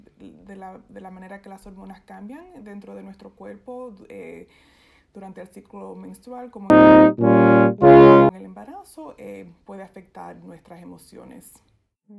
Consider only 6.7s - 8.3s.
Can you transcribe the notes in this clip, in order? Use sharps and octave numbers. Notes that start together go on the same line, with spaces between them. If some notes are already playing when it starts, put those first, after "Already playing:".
Already playing: A#2 G3 C4 D#4
A#2 G3 C#4 F4
C#2 C#3 G#3 C#4 F4